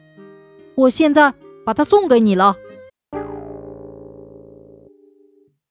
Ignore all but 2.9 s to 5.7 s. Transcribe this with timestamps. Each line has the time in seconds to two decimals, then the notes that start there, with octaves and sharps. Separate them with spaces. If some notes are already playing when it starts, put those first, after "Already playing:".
3.13 A1 D4 G4 G#4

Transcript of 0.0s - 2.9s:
：“我现在把它送给你了，